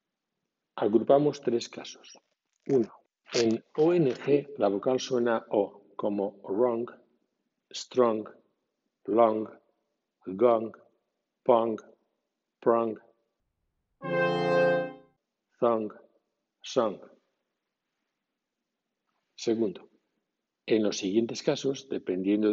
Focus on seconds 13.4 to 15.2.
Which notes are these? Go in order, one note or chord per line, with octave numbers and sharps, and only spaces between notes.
D3 F3 C4 G#4 C5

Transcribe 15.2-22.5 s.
thong, song. Segundo, en los siguientes casos, dependiendo